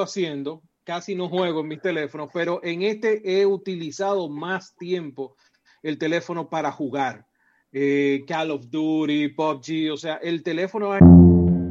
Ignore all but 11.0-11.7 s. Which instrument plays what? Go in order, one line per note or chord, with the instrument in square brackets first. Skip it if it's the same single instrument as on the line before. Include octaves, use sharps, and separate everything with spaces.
[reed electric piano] F2